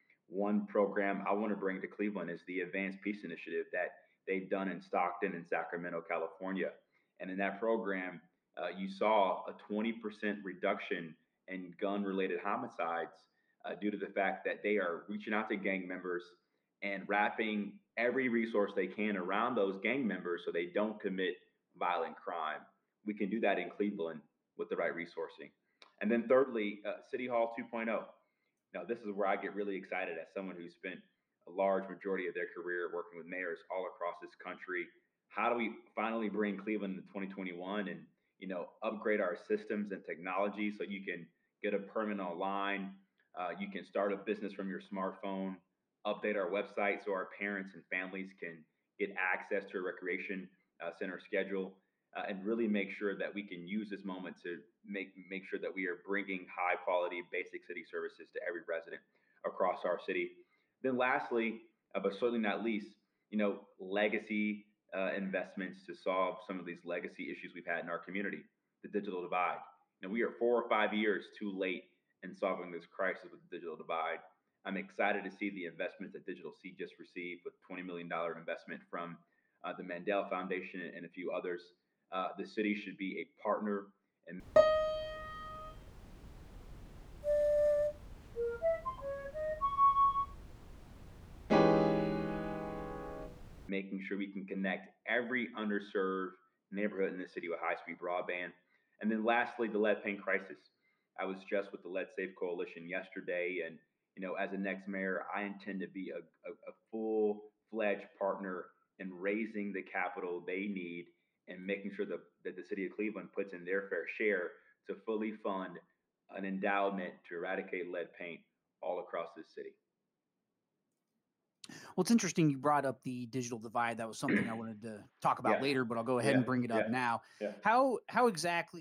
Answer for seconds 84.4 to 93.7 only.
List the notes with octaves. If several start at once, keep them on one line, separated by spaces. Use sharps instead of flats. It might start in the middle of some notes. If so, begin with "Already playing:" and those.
D#5
D5
A#4
E5
C6
C#5
D#5
C#6
E3 G#3 C#4 D#4 G4 B4